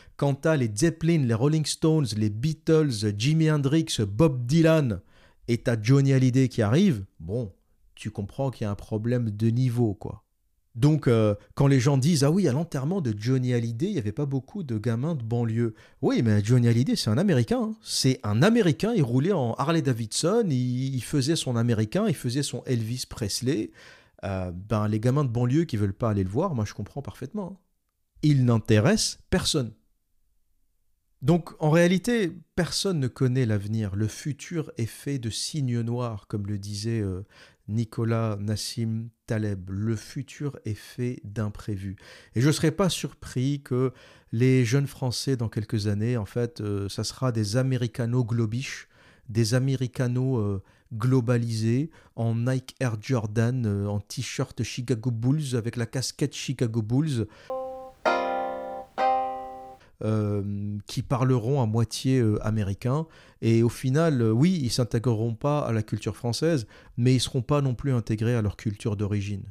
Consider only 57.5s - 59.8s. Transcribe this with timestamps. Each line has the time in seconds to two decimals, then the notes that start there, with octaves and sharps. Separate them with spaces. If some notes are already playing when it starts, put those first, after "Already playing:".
Already playing: C4 C5
58.05 G3 C4 F4 A#4 D#5
58.98 C4 G4 C5 D#5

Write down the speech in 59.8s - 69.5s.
euh, qui parleront à moitié américain. Et au final, oui, ils s'intégreront pas à la culture française, mais ils seront pas non plus intégrés à leur culture d'origine.